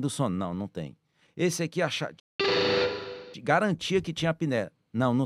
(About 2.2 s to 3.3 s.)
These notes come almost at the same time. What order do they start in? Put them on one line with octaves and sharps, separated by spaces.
G4 G#4 B4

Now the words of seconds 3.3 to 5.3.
garantia que tinha apneia. Não, não